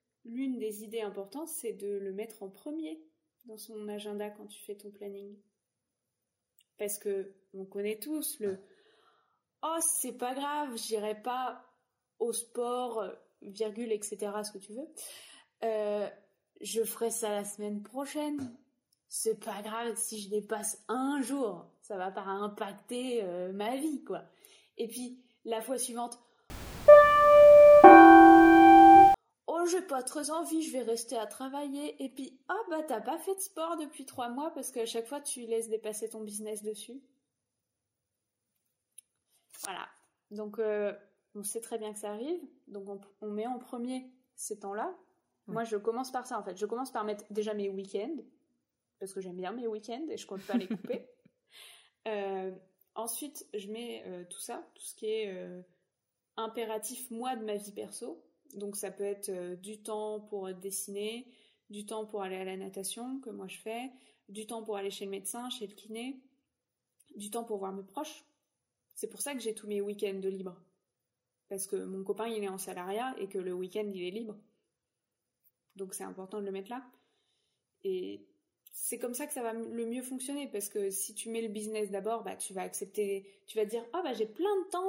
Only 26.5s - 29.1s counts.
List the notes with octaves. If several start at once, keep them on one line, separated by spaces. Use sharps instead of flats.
D5
E4 F#4 G5